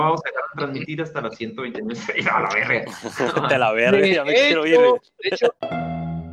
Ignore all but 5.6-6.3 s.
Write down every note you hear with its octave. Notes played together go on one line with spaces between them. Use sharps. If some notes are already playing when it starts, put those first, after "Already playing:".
E5
E2 F5